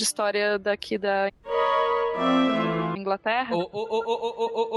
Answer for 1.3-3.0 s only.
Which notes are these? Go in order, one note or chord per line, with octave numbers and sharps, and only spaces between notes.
A#4 C#5 D#5 B5
F3 C4 D5 E5
E3 A3 F4